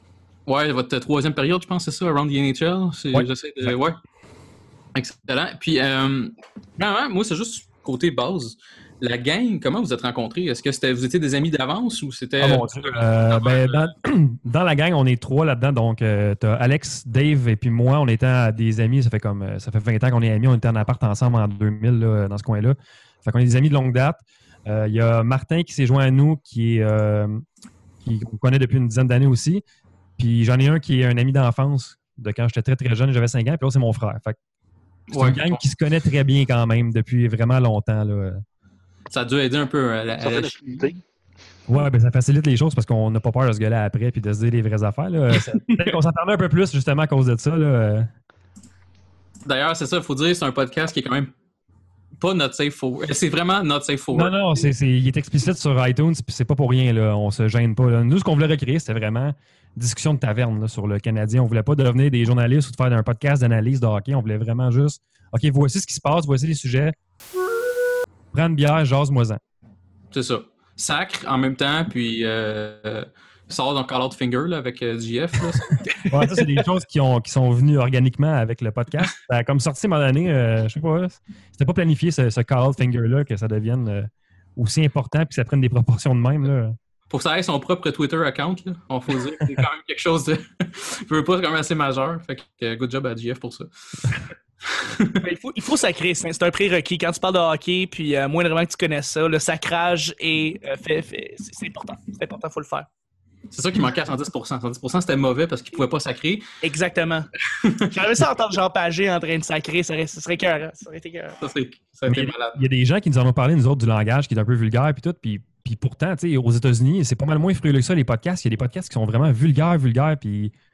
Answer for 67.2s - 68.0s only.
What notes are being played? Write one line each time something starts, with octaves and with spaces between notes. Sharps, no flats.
F#4
A#4
B4
B4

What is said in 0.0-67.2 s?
Ouais, votre troisième période, je pense, c'est ça, Around the NHL. C'est, Ouais. j'essaie de, ouais. Excellent. Puis, euh, moi, c'est juste côté base. La gang, comment vous êtes rencontrés? Est-ce que c'était, vous étiez des amis d'avance ou c'était. Ah, mon Dieu. Euh, ben, dans, dans la gang, on est trois là-dedans. Donc, euh, t'as Alex, Dave et puis moi. On était des amis. Ça fait comme ça fait 20 ans qu'on est amis. On était en appart ensemble en 2000 là, dans ce coin-là. Fait qu'on est des amis de longue date. Euh, Il y a Martin qui s'est joint à nous, qui est euh, qui qu'on connaît depuis une dizaine d'années aussi. Puis j'en ai un qui est un ami d'enfance de quand j'étais très très jeune, j'avais 5 ans. Puis l'autre, c'est mon frère. Fait c'est Ouais. une gang qui se connaît très bien quand même depuis vraiment longtemps. Là. Ça a dû aider un peu à la, à. Ouais, ben ça facilite les choses parce qu'on n'a pas peur de se gueuler après puis de se dire les vraies affaires. Ça- Peut-être qu'on s'entendait un peu plus justement à cause de ça. Là. Euh, D'ailleurs, c'est ça, il faut dire, c'est un podcast qui est quand même pas not safe for C'est vraiment not safe for Non, non, c'est, c'est- il est explicite sur iTunes puis c'est pas pour rien. Là. On se gêne pas. là. Nous, ce qu'on voulait recréer, c'était vraiment discussion de taverne là, sur le Canadien. On voulait pas devenir des journalistes ou de faire un podcast d'analyse de hockey. On voulait vraiment juste, OK, voici ce qui se passe, voici les sujets.